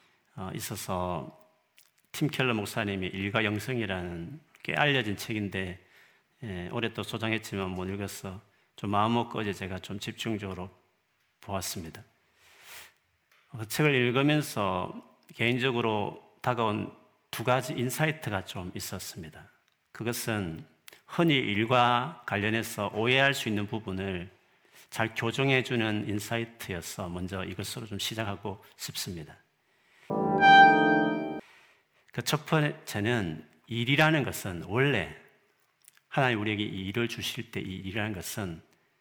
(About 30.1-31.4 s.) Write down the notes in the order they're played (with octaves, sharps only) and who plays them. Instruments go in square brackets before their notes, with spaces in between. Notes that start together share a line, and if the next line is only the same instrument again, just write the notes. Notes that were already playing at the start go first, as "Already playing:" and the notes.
Already playing: [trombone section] A1 G2 D3 G3
[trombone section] D#2 D3 F3 A3 D#4 [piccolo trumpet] G5